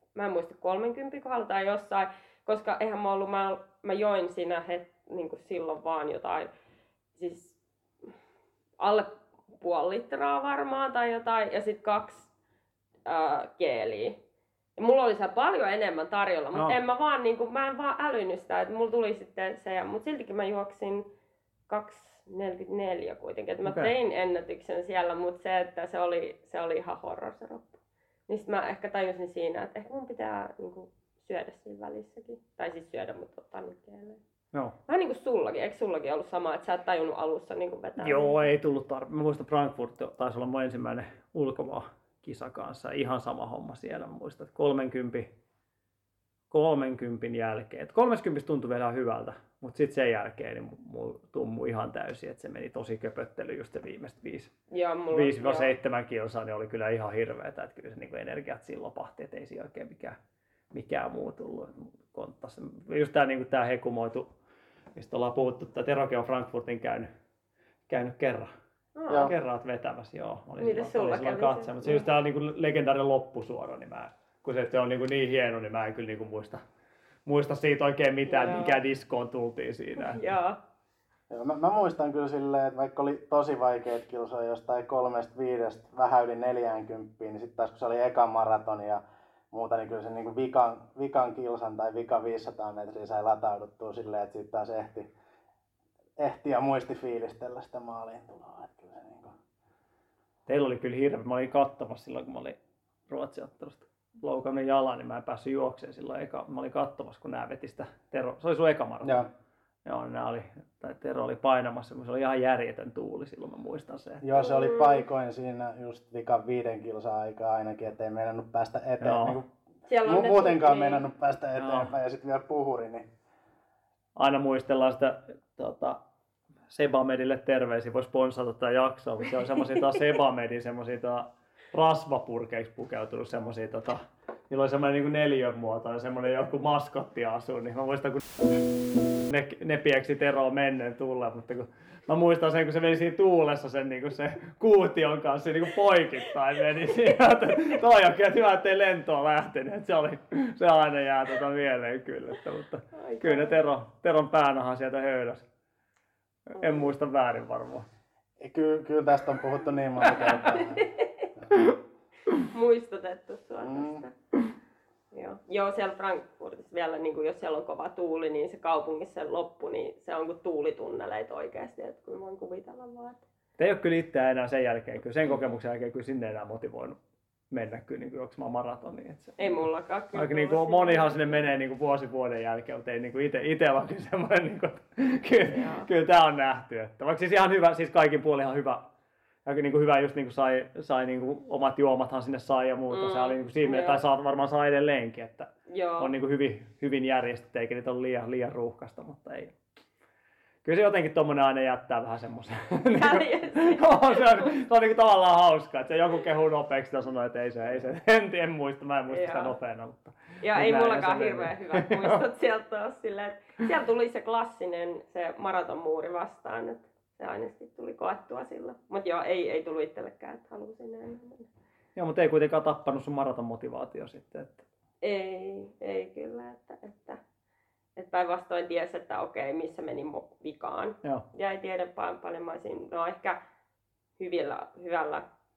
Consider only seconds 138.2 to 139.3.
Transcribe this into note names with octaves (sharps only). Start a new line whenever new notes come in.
B2 B3 E4 B4 E5
B2 B3 E4 B4 E5